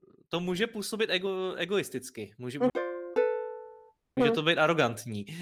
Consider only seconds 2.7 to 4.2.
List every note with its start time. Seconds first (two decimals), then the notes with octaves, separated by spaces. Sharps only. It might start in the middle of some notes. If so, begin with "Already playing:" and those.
2.75 F4 C5 D5
3.16 A4 B4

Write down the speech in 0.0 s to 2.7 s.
to může působit ego, egoisticky, může, uh-huh.